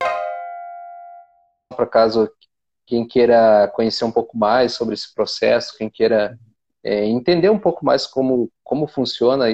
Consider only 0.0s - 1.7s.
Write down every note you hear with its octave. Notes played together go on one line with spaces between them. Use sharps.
C5 D#5 F5 G5